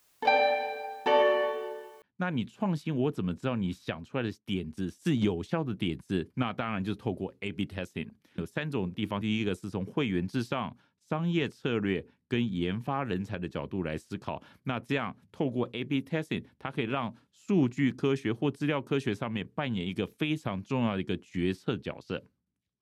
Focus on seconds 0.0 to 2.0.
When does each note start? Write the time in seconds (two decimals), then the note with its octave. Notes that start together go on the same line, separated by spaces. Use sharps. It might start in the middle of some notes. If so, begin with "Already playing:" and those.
0.22 A4 D5 G5
1.06 F#4 A4 D5